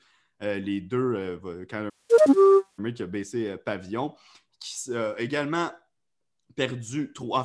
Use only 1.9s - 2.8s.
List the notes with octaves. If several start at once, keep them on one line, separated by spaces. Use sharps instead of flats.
A#4
D#5
C#4
G4